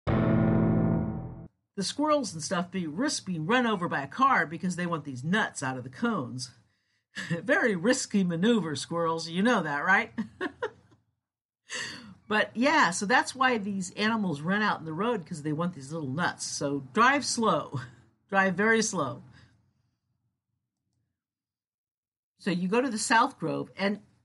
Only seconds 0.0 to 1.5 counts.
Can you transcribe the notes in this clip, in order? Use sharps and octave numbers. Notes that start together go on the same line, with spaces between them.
E1 A2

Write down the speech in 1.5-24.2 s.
the squirrels and stuff be risk being run over by a car because they want these nuts out of the cones. Very risky maneuver, squirrels. You know that, right? but yeah, so that's why these animals run out in the road because they want these little nuts. So drive slow, drive very slow. So you go to the South Grove, and